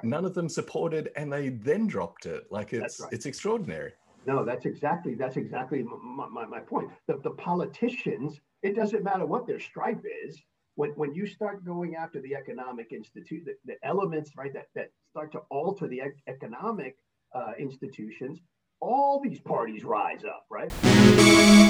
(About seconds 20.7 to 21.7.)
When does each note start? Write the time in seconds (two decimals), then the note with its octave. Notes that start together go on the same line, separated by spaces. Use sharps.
20.83 G#2 B2 F#3 G#3
21.18 G#3 E4 C#6 D6 C#7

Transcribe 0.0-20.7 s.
none of them supported and they then dropped it like it's right. it's extraordinary no that's exactly that's exactly my, my, my point the, the politicians it doesn't matter what their stripe is when, when you start going after the economic institute the, the elements right that, that start to alter the ec- economic uh, institutions all these parties rise up, right?